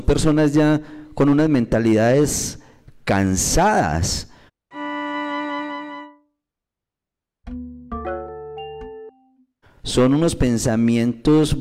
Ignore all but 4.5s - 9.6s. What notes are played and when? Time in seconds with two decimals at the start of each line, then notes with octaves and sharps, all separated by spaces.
4.74 D4 B5
7.47 D2 B3
7.92 D2 A#3 A4 D6
8.05 F4 C#5 F#5 E6 F#6
8.28 A4
8.57 G5 F7
8.81 C4